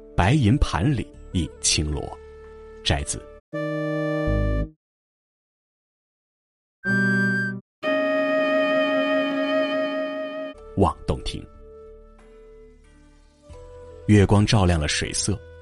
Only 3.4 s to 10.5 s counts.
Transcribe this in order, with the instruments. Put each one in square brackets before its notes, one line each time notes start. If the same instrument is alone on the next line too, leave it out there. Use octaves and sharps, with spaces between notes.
[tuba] D#3 [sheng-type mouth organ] D5
[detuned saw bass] G#1
[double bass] B2 G3 [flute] G6
[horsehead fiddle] C#4 D#5